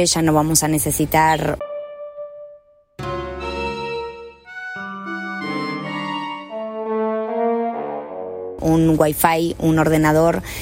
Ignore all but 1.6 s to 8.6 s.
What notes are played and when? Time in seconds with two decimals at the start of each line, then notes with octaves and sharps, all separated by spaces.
1.61 D5
2.99 C#2 F#3 F4
3.40 A#4 E6
4.47 F#5
4.76 G3
5.06 E4 F#5
5.41 D3 D#3 C4 A4 C6
5.84 D4 A#5 B5 C#6 A#6
6.50 A3
6.85 A3
7.28 A#3
7.73 D2
8.08 F#2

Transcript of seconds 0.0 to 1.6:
ya no vamos a necesitar